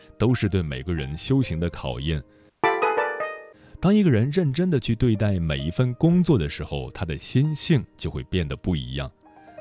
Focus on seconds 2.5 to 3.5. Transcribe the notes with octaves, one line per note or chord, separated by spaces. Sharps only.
F4 G4 A4 A5 B5 D6
G#4 A4 B4 D#6
A#4 B4 D5 A5
D#5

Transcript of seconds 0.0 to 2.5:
都是对每个人修行的考验。